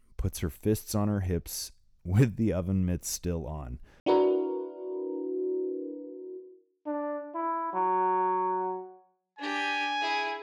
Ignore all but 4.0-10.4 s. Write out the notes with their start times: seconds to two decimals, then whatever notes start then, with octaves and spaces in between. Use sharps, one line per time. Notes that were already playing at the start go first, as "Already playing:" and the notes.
4.06 D4 E4 F#4 A#4 B4
6.86 D4
7.35 E4
7.73 F#3
9.39 D4 G4 G#5
10.02 E4 G#4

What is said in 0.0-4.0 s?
puts her fists on her hips with the oven mitts still on,